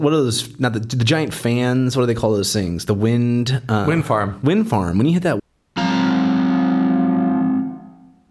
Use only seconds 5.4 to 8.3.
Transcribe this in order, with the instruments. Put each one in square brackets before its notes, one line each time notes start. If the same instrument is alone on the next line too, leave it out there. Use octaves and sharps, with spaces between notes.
[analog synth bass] F3 [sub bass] F#3 [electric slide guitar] G#3 C4 A#5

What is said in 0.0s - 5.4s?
what are those? Not the, the giant fans. What do they call those things? The wind uh, Wind farm. Wind farm. When you hit that